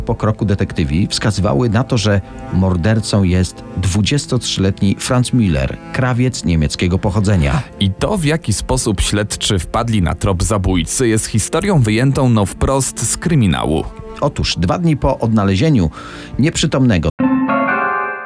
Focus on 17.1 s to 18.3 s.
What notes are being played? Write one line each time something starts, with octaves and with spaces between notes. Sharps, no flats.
C4 A5
A3 A4 C#5 D#5 F5
G4 G#4 C5 D5 F#5 G5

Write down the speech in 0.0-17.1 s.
po kroku detektywi, wskazywały na to, że mordercą jest 23-letni Franz Müller, krawiec niemieckiego pochodzenia. I to, w jaki sposób śledczy wpadli na trop zabójcy, jest historią wyjętą no wprost z kryminału. Otóż dwa dni po odnalezieniu nieprzytomnego